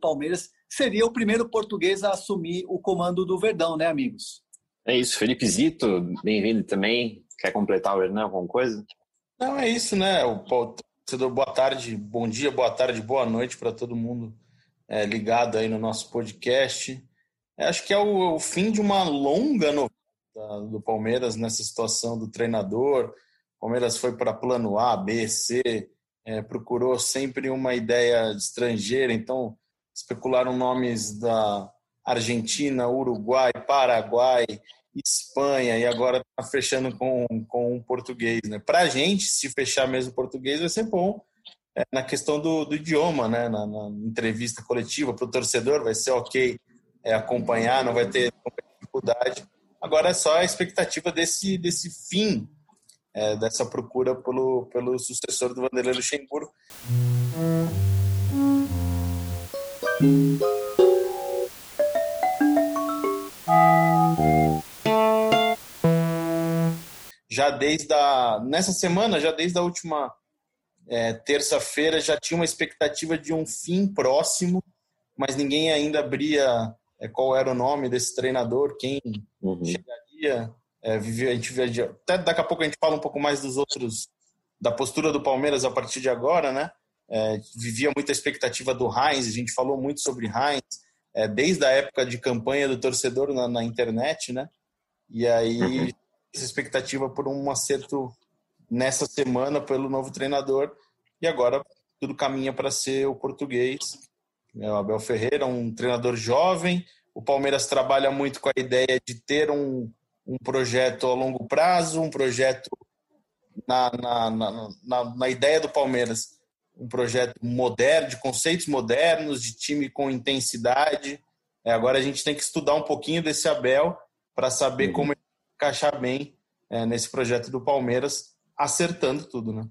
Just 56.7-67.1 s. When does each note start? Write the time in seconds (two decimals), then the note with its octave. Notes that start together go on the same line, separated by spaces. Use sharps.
56.85 B2
57.36 E3
57.71 G2
58.32 C#4
58.70 F2
59.54 C#5
59.83 B4 D5 D#5 D6 G6
60.00 D#3 C#4 G#4
60.40 G#4 C5 F5 D#6
60.79 F#4 G4 B4 C#5 G5 G#5
61.79 D5
61.95 E5
62.23 F#5
62.41 D4
62.57 E5
62.76 C#6
62.89 E6
63.04 G4
63.48 E3 E5 F#5 G#5 D#6
64.17 D#2 F5 G5
64.86 A3
65.32 F5
65.84 E3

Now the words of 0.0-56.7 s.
Palmeiras. Seria o primeiro português a assumir o comando do Verdão, né, amigos? É isso, Felipe Zito, bem-vindo também. Quer completar o Hernan alguma coisa? Não, é isso, né? O torcedor, boa tarde, bom dia, boa tarde, boa noite para todo mundo é, ligado aí no nosso podcast. É, acho que é o, o, fim de uma longa novela do Palmeiras nessa situação do treinador. O Palmeiras foi para plano A, B, C, é, procurou sempre uma ideia estrangeira, então especularam nomes da Argentina, Uruguai, Paraguai, Espanha e agora está fechando com, com português. Né? Para a gente, se fechar mesmo português, vai ser bom é, na questão do, do idioma, né? na, na entrevista coletiva, para o torcedor vai ser ok é, acompanhar, não vai ter dificuldade. Agora é só a expectativa desse, desse fim é, dessa procura pelo, pelo sucessor do Vanderlei Luxemburgo,